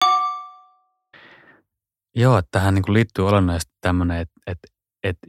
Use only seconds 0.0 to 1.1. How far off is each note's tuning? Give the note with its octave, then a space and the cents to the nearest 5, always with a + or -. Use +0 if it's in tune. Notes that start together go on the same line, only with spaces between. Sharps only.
F#5 +0 D6 +0